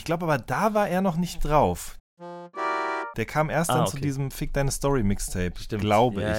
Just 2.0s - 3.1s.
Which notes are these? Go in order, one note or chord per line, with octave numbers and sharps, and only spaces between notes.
F3
E4 F#4 G4 A#4 D5